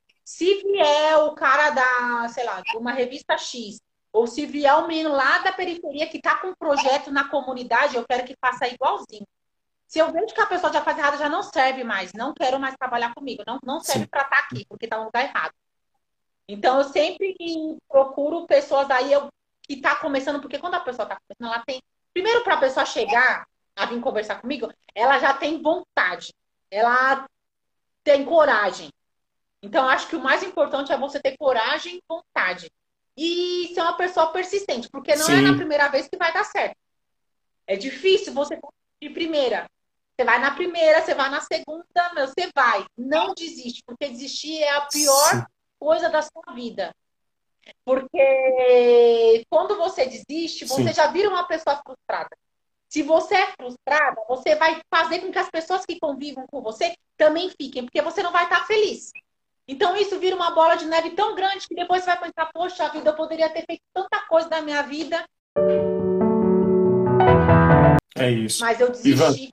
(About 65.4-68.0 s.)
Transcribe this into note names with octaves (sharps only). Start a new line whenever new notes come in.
F#3 A4 D5
F#3
F#3
A3
F#3
F#3
B2
B2
F#5
E2 B4 E5
E2 B4 E5
D3 B4 E5
E5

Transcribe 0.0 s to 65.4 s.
Se vier o cara da, sei lá, de uma revista X, ou se vier um menino lá da periferia que está com um projeto na comunidade, eu quero que faça igualzinho. Se eu vejo que a pessoa já faz errado, já não serve mais, não quero mais trabalhar comigo, não, não serve para estar tá aqui, porque está no lugar errado. Então, eu sempre procuro pessoas aí eu, que está começando, porque quando a pessoa está começando, ela tem. Primeiro, para a pessoa chegar a vir conversar comigo, ela já tem vontade, ela tem coragem. Então, acho que o mais importante é você ter coragem e vontade. E ser uma pessoa persistente, porque não Sim. é na primeira vez que vai dar certo. É difícil você de primeira. Você vai na primeira, você vai na segunda, meu, você vai. Não desiste, porque desistir é a pior Sim. Coisa da sua vida. Porque quando você desiste, você Sim. já vira uma pessoa frustrada. Se você é frustrada, você vai fazer com que as pessoas que convivam com você também fiquem, porque você não vai estar feliz. Então isso vira uma bola de neve tão grande que depois você vai pensar, poxa a vida, eu poderia ter feito tanta coisa na minha vida.